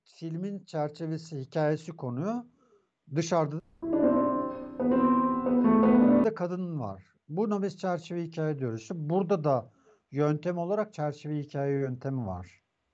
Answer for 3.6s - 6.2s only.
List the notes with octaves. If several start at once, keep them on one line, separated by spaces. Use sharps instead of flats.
E4
D4
C4
D4
B3
C4
B3
A3
B3
D4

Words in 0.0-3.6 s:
filmin çerçevesi hikayesi konuyor. Dışarıda